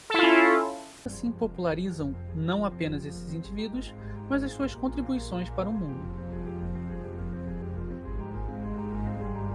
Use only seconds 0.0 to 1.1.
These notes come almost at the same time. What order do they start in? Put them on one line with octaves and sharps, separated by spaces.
A4 E4 F4 C#4